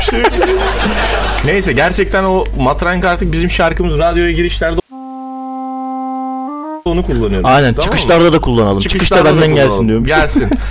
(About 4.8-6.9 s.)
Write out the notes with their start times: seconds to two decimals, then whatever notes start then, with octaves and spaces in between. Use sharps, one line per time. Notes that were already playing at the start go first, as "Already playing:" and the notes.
4.91 C4
6.48 D4
6.63 D#4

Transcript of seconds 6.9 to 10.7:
onu kullanıyoruz. Aynen Tamam mı? çıkışlarda da kullanalım. Çıkışta Çıkışlarda da benden gelsin diyorum. Gelsin.